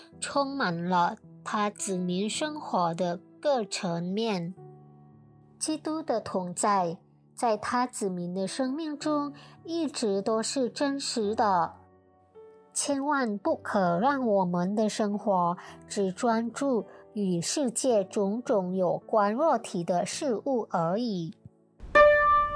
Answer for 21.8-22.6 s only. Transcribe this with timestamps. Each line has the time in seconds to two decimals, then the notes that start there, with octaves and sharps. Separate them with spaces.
21.95 D5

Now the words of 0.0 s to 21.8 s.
充满了他子民生活的各层面。基督的同在，在他子民的生命中一直都是真实的。千万不可让我们的生活只专注与世界种种有关肉体的事物而已，